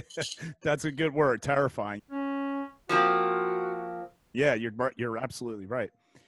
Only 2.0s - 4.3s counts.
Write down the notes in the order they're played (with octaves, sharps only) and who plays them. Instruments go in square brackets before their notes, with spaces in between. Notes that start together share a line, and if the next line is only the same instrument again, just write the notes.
[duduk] C#4
[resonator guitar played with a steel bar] F3 A#3 C4 [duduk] F#4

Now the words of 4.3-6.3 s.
Yeah, you're you're absolutely right.